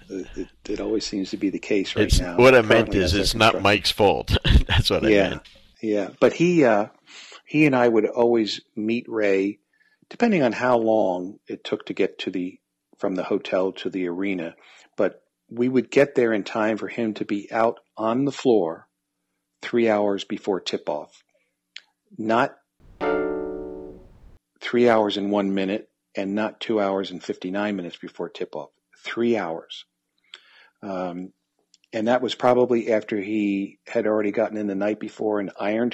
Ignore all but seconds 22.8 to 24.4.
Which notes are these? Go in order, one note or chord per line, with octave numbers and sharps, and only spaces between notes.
F#3 D4 D#4 A4 F5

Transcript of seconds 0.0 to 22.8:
It, it, always seems to be the case right it's, now. What I meant is, it's not Mike's fault. That's what I yeah, meant. Yeah, but he uh, he and I would always meet Ray, depending on how long it took to get to the from the hotel to the arena. But we would get there in time for him to be out on the floor three hours before tip off. Not